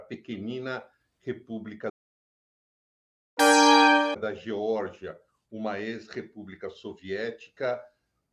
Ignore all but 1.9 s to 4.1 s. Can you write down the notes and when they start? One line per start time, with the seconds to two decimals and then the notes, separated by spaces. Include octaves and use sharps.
3.39 D4 A#4 G5 G#5 G6